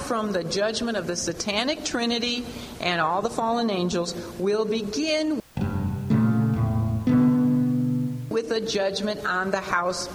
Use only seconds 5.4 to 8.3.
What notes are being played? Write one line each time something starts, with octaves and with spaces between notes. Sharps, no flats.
F1 G2
A#2 C#3 A3
E1 A2
B2 D3 B3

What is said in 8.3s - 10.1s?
with a judgment on the house